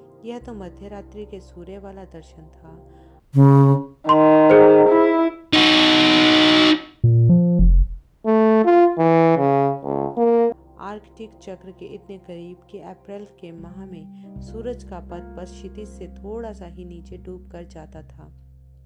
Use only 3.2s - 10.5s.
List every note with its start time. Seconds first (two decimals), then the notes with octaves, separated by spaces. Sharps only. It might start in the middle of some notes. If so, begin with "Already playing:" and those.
3.34 C#3
4.09 D#3 C6
4.50 G#4 C5
4.89 E4
5.53 D#4 F#4
7.04 A#2
7.29 F3
7.59 F1
8.26 A3
8.65 F4
8.98 E3
9.37 C#3
9.84 C#2
10.17 A#3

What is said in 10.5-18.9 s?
आर्कटिक चक्र के इतने करीब कि अप्रैल के माह में सूरज का पद पर क्षितिज से थोड़ा सा ही नीचे डूब कर जाता था।